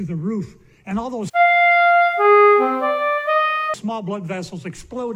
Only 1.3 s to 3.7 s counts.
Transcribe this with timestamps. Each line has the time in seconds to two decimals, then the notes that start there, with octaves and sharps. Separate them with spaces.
1.35 F5
2.19 G#4
2.59 C4
2.81 D5
3.27 D#5